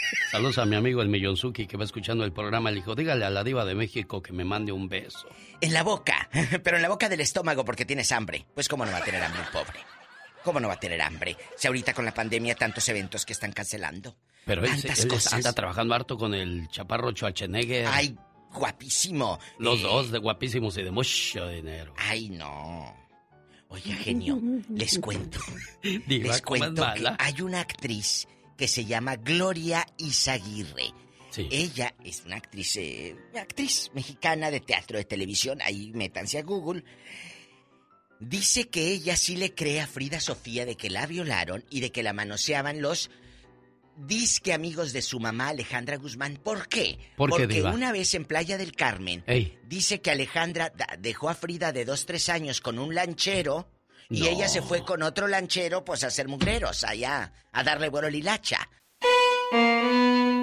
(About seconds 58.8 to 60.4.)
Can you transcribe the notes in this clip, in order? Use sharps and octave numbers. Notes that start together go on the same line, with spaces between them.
B4
A#3
B3